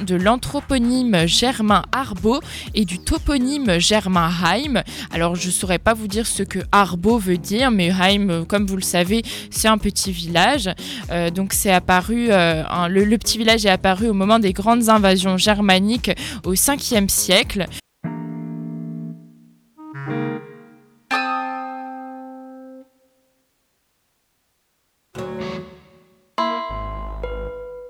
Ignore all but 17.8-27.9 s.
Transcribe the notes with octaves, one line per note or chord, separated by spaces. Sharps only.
E3 A3 A#3 D4 G4 A#5
D#4
C#3
D#3 G#3 A#3
C4 A5 D#6 E6
D2 F#3 F#4
E2 G3 C#5
A#3 E4 C6
G#1
B4